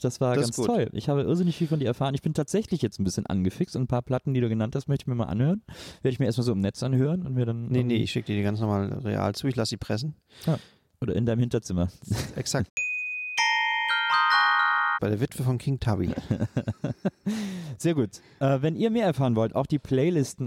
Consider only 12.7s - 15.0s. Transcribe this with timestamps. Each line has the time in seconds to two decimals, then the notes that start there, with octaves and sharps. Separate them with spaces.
12.77 D#7
13.38 A5 A#5 A#6 C7 D7 G7
13.89 F6 G6 G7
14.10 A#5 C6 D#6 G6
14.30 G#5 C#6 F#6 A#6
14.59 F6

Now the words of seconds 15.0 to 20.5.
bei der Witwe von King Tubby. Sehr gut. Äh, wenn ihr mehr erfahren wollt, auch die Playlisten